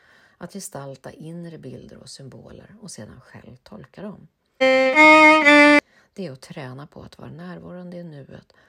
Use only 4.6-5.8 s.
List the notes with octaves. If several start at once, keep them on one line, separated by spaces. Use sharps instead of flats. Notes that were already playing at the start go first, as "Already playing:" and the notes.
Already playing: C4
D#4
D4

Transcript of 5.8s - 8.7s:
Det är att träna på att vara närvarande i nuet